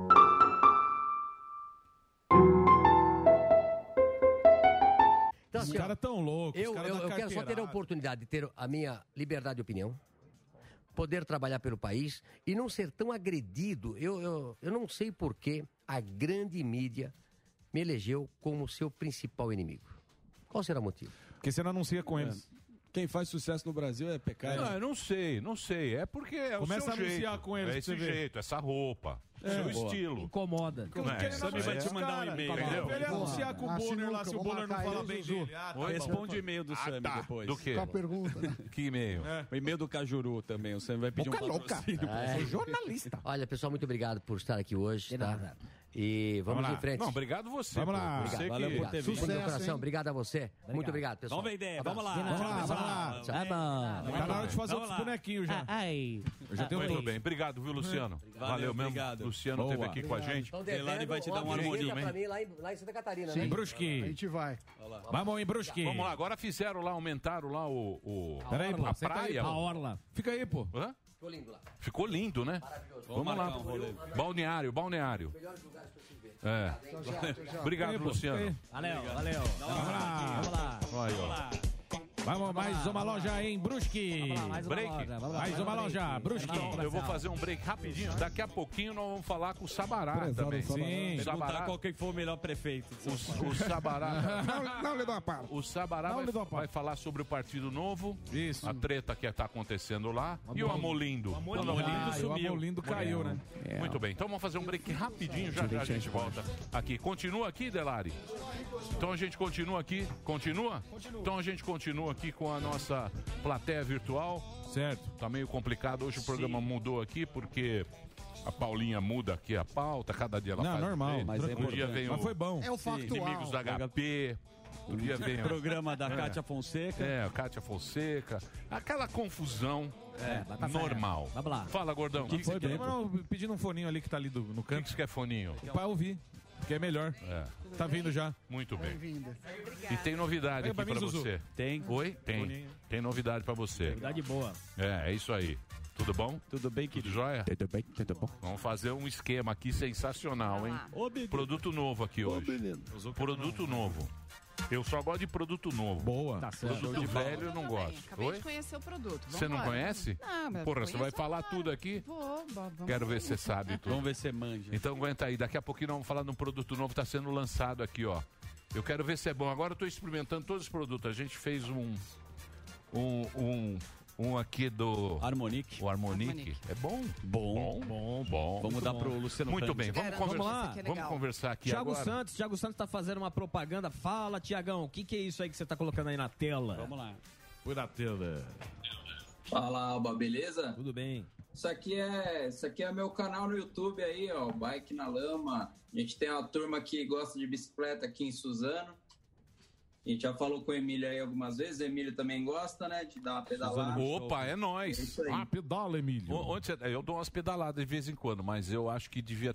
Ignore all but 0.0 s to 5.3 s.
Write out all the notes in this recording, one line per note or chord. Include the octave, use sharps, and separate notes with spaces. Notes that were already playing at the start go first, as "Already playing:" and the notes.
Already playing: F#2
E6
D6
E6
D6
E2 B2 F#3 C6
C6
A5
E5
E5
C5
C5
E5
F#5
G5
A5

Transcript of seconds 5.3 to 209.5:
Então, Os assim, caras tão loucos, os Eu, eu, eu quero só ter a oportunidade de ter a minha liberdade de opinião, poder trabalhar pelo país e não ser tão agredido. Eu, eu, eu não sei por que a grande mídia me elegeu como seu principal inimigo. Qual será o motivo? Porque você não anuncia com eles. Quem faz sucesso no Brasil é pecado. Não, eu não sei, não sei. É porque é Começa o seu a anunciar jeito. com eles É esse você ver. jeito, essa roupa, É, seu boa. estilo. Incomoda. É? Sammy vai te mandar um e-mail. Entendeu? Ele anunciar com o Bonner lá, se o Bonner não fala bem dele. Ah, tá. Responde o e-mail do Ah, Sammy tá. depois. Do quê? Com a pergunta? Que e-mail? O e-mail do Cajuru também. O Sammy vai pedir um patrocínio. É. você. jornalista. Olha, pessoal, muito obrigado por estar aqui hoje, tá? E vamos, lá. em frente. Não, obrigado você. Vamos lá. Você Obrigado, que- valeu por ter vindo. Sucesso, Fundo do coração, obrigado a você. Muito obrigado, pessoal. Vamos ver ideia, vamos lá. Vamos lá, vamos lá. Tá bom. Tá na hora de fazer Vamos outros bonequinhos já. Ai. Eu já tenho Muito bem, obrigado, viu, Luciano? Valeu, mesmo. obrigado. Luciano Boa. esteve aqui com a gente. Estão Delari vai te dar um harmonia, pra hein? mim lá em, lá em Santa Catarina, Sim. né? A Brusque. gente vai. Vamos em Brusque. Vamos lá, agora fizeram lá, aumentaram lá o. Peraí, pô. a praia. A orla. Fica aí, pô. Hã? Ficou lindo lá. Ficou lindo, né? Vamos lá. marcar um rolê. Balneário, balneário. Melhores lugares pra se ver. É. Tchau, tchau, tchau, tchau. Obrigado. Luciano. Valeu, valeu. Vamos lá. Vamos lá. Aí, ó. Vamos, mais uma loja em Brusque. Vamos lá, mais uma Break. loja. Vamos lá, Mais uma loja, Brusque. Vamos Eu vou fazer um break rapidinho. Daqui a pouquinho nós vamos falar com o Sabará Prezado também. Sabará. Sim. Sabará, qual que foi o melhor prefeito. o, o Sabará. Não, não lhe dou a pala. O Sabará Não vai, lhe dou a pala. vai falar sobre o Partido Novo, Isso. a treta que está acontecendo lá, e o Amolindo. O Amolindo Ah, e o sumiu. Amolindo caiu, né? Muito bem, então vamos fazer um break rapidinho, já já a gente volta aqui. Continua aqui, Delari? Então a gente continua aqui, continua? Então a gente continua aqui com a nossa plateia virtual. Certo. Tá meio complicado, hoje o programa mudou aqui porque a Paulinha muda aqui a pauta, cada dia ela Não, faz normal, mas é Um dia importante. vem Mas o foi bom. É o factual. Inimigos da HP, um dia vem o... Programa da Cátia Fonseca. É, a Cátia Fonseca, aquela confusão É, normal. Vamos lá. Fala, gordão. O que, que quer? Não, pedindo um foninho ali que tá ali do- no O que, canto. que você quer, foninho? Pra ouvir. Que é melhor. É, Tá vindo já. muito bem. E tem novidade aqui pra você. Tem. Oi? Tem. Tem novidade pra você. Novidade boa. É, é isso aí. Tudo bom? Tudo bem, Tudo querido? jóia? Tudo bem, tudo bom. Vamos fazer um esquema aqui sensacional, hein? Ô. Produto novo aqui hoje. Produto novo. Eu só gosto de produto novo. Boa. Tá certo. Produto velho eu não também. gosto. Acabei Oi? de conhecer o produto. Você não Vambora. conhece? Não, mas Porra, você vai conheço falar agora. tudo aqui? Vou, vamos Quero ver se você sabe tudo. Vamos ver se manja. Então aguenta aí, daqui a pouquinho nós vamos falar de um produto novo que está sendo lançado aqui, ó. Eu quero ver se é bom. Agora eu estou experimentando todos os produtos. A gente fez um. Um. Um, um aqui do. Harmonique. O Harmonique. Harmonique. É bom? Bom. Bom, bom. Vamos dar pro Luciano Muito bem, vamos Garanto conversar. aqui é Vamos conversar aqui Thiago agora. Santos, Thiago Santos tá fazendo uma propaganda. Fala, Tiagão, o que, que é isso aí que você tá colocando aí na tela? Vamos lá. Foi da tela. Fala, Alba, beleza? Tudo bem. Isso aqui é, isso aqui é meu canal no YouTube aí, ó, Bike na Lama. A gente tem uma turma que gosta de bicicleta aqui em Suzano. A gente já falou com o Emílio aí algumas vezes, o Emílio também gosta, né, de dar uma pedalada. Opa, é nóis. É. Ah, pedala, Emílio. Onde você- eu dou umas pedaladas de vez em quando, mas eu acho que devia